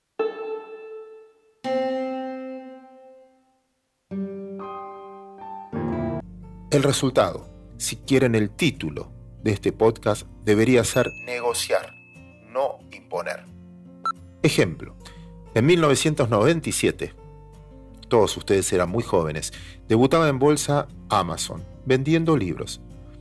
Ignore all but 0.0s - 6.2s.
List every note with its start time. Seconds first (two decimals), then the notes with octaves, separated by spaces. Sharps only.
0.19 A4
1.64 C4
4.11 G3
4.59 G5 C6 D#6
5.38 G5 A5
5.73 F2 A#2 D#3 A#3
5.88 D2 E4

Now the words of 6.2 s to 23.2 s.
El resultado, si quieren el título de este podcast, debería ser negociar, no imponer. Ejemplo, en 1997, todos ustedes eran muy jóvenes, debutaba en bolsa Amazon, vendiendo libros.